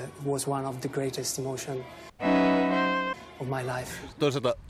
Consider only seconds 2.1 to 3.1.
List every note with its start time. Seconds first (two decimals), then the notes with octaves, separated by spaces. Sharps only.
2.21 F#3 C#4 D#4 B4 E5 F#5
2.73 C5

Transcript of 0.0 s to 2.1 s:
it was one of the greatest emotions